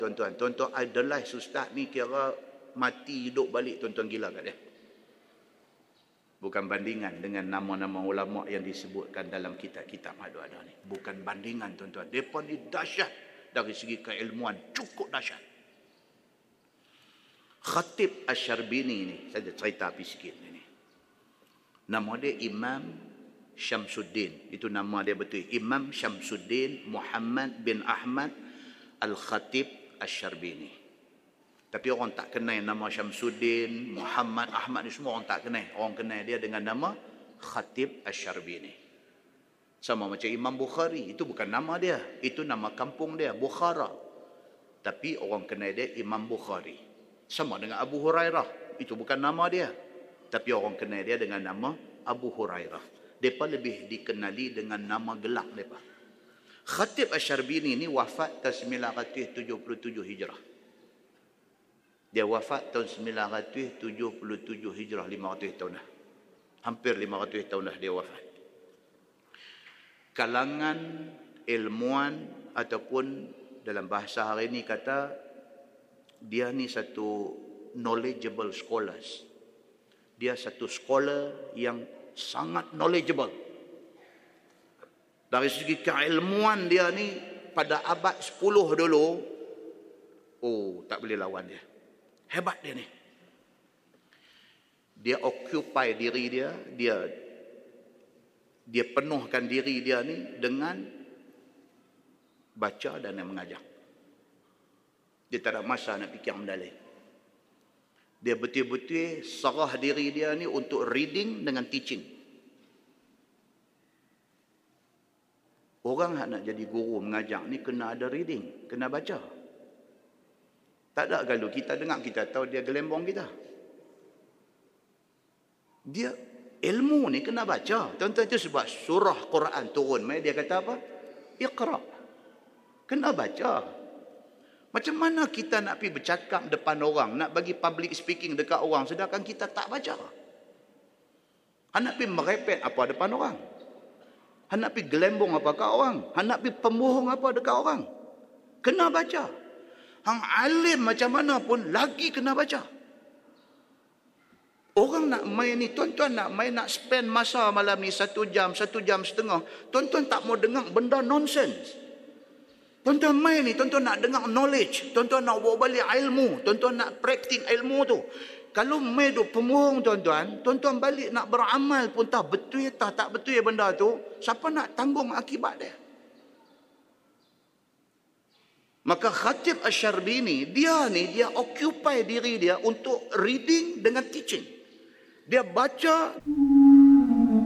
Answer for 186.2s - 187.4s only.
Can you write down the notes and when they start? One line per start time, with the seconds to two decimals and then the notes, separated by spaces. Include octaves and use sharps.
186.26 D4
186.37 C#4
186.47 C#4
186.97 B3
187.07 A#3
187.17 A#3
187.27 A3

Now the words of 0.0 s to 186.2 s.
tuan-tuan. Tuan-tuan idolize ustaz ni kira mati hidup balik tuan-tuan gila kat dia. Bukan bandingan dengan nama-nama ulama yang disebutkan dalam kitab-kitab madu ada ni. Bukan bandingan tuan-tuan. Mereka ni dahsyat dari segi keilmuan. Cukup dahsyat. Khatib Asyarbini ni. Saya cerita api sikit ni. Nama dia Imam Syamsuddin. Itu nama dia betul. Imam Syamsuddin Muhammad bin Ahmad Al-Khatib Asyarbini. Tapi orang tak kenal nama Syamsuddin, Muhammad, Ahmad ni semua orang tak kenal. Orang kenal dia dengan nama Khatib Asyarbini. Sama macam Imam Bukhari. Itu bukan nama dia. Itu nama kampung dia, Bukhara. Tapi orang kenal dia Imam Bukhari. Sama dengan Abu Hurairah. Itu bukan nama dia. Tapi orang kenal dia dengan nama Abu Hurairah. Mereka lebih dikenali dengan nama gelap mereka. Khatib Asyarbini ni wafat tahun 977 Hijrah. Dia wafat tahun 977 Hijrah 500 tahun dah. Hampir 500 tahun dah dia wafat. Kalangan ilmuwan ataupun dalam bahasa hari ini kata dia ni satu knowledgeable scholars. Dia satu scholar yang sangat knowledgeable. Dari segi keilmuan dia ni pada abad 10 dulu oh tak boleh lawan dia. Hebat dia ni. Dia occupy diri dia, dia dia penuhkan diri dia ni dengan baca dan mengajar. Dia tak ada masa nak fikir mendalai. Dia betul-betul serah diri dia ni untuk reading dengan teaching. Orang nak jadi guru mengajar ni kena ada reading, kena baca. Tak ada kalau kita dengar kita tahu dia gelembong kita. Dia ilmu ni kena baca. Tuan-tuan itu sebab surah Quran turun. Dia kata apa? Iqra. Kena baca. Macam mana kita nak pergi bercakap depan orang, nak bagi public speaking dekat orang sedangkan kita tak baca? Hendak pergi merepet apa depan orang? Hendak pergi gelembong apa kat orang? Hendak pergi pembohong apa dekat orang? Kena baca. Hang alim macam mana pun lagi kena baca. Orang nak main ni, tuan-tuan nak main nak spend masa malam ni satu jam, satu jam setengah. Tuan-tuan tak mau dengar benda nonsense. Tuan-tuan main ni, tuan-tuan nak dengar knowledge, tuan-tuan nak bawa balik ilmu, tuan-tuan nak praktik ilmu tu. Kalau main duk pemurung tuan-tuan, tuan-tuan balik nak beramal pun tak betul tak tak betul benda tu, siapa nak tanggung akibat dia? Maka Khatib Asyarbini, dia ni, dia occupy diri dia untuk reading dengan teaching. Dia baca